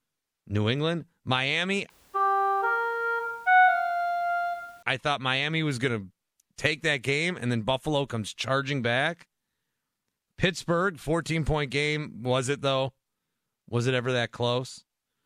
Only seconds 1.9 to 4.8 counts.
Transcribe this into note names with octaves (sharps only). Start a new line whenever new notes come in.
G4
A#4
F#5
F5